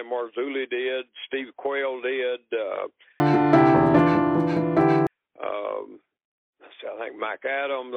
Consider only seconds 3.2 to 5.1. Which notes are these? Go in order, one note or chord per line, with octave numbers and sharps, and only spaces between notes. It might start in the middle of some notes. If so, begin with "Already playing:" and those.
Already playing: D3 D4 F4
D3
C3 E4 G4
E2
E3 D4 F4
E3
E3
E3
D3 E4 G4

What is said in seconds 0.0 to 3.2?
Marzulli did. Steve Quayle did. Uh,